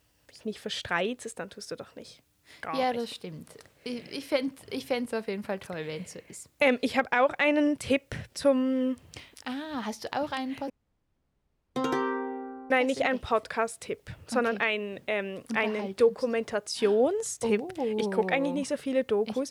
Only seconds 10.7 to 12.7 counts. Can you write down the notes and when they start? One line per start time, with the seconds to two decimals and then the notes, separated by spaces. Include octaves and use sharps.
11.76 C4
11.84 A#4
11.92 G4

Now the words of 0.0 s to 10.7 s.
dich nicht verstreitest, dann tust du doch nicht. Gar Ja, nicht. das stimmt. Ich, ich fände ich es auf jeden Fall toll, wenn es so ist. Ähm, ich habe auch einen Tipp zum, Ah, hast du auch einen Podcast?